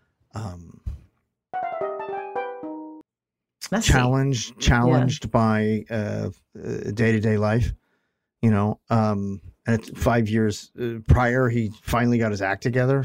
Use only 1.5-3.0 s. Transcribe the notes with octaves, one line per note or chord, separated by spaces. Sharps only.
F#5
F5
E5
G4 D#5
A5
G4 G5
G#5
B4 G5
D#4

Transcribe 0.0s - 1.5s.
um,